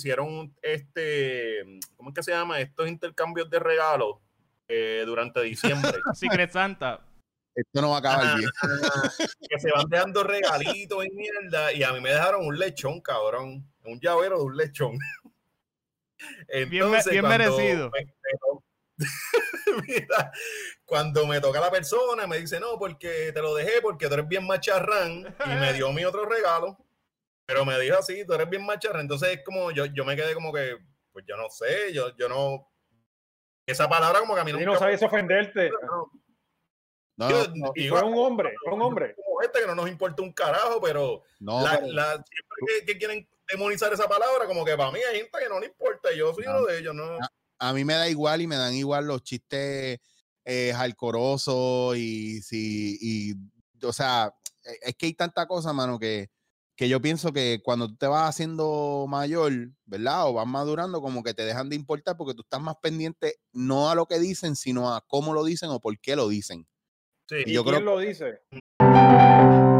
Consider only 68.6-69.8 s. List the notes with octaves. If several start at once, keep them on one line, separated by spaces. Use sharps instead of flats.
C3 G3 B3 A5
G5
C3 G3 B3 F#5
G5
A5
C3 G3 C4 F#5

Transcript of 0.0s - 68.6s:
hicieron este, ¿cómo es que se llama? Estos intercambios de regalos eh, durante diciembre. Secret Santa. Esto no va a acabar bien. que se van dejando regalitos y mierda, y a mí me dejaron un lechón, cabrón, un llavero de un lechón. Bien merecido. Me, me to- Mira, cuando me toca la persona, me dice, no, porque te lo dejé, porque tú eres bien macharrán, y me dio mi otro regalo, pero me dijo así, tú eres bien macharrán. Entonces es como, yo, yo me quedé como que, pues yo no sé, yo, yo no. Esa palabra como que a mí Y nunca no sabes ofenderte. no, No, no, Y igual- fue un hombre, fue un hombre. como este que no nos importa un carajo, pero no, la, pero- la- siempre que, que quieren demonizar esa palabra, como que para mí hay gente que no le importa, yo soy No. uno de ellos, ¿no? a mí me da igual y me dan igual los chistes eh, jalcorosos y si y o sea e- es que hay tanta cosa mano que que yo pienso que cuando tú te vas haciendo mayor, ¿verdad? O vas madurando, como que te dejan de importar porque tú estás más pendiente no a lo que dicen, sino a cómo lo dicen o por qué lo dicen. Sí. ¿Y yo quién creo- lo dice?